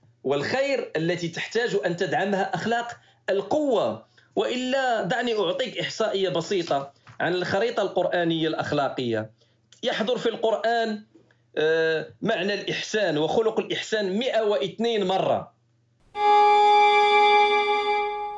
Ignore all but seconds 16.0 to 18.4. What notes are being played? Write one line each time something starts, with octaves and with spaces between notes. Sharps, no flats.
G#4 D6